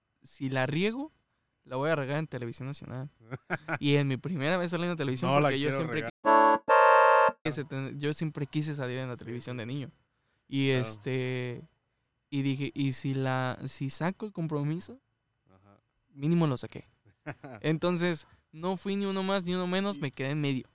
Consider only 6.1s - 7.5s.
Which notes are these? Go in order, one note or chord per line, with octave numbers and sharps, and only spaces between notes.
A3 D4 E4 C#5
A#4 C5 C#5 D#5 A5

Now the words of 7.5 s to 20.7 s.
quise yo siempre quise salir en la Sí, televisión de niño. Y Claro. este y dije, y si la si saco el compromiso. Mínimo lo saqué. Entonces, no fui ni uno más ni uno menos, me quedé en medio.